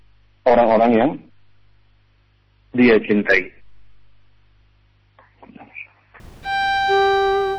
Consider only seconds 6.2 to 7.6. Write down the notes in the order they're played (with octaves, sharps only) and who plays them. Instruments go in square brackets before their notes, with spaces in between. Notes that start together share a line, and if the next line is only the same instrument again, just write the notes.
[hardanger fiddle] G5
[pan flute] G4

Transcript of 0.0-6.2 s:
orang-orang yang dia cintai.